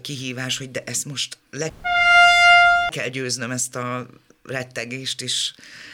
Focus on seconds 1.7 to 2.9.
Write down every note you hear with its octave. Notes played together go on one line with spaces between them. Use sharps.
F5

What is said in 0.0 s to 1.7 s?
kihívás, hogy de ezt most le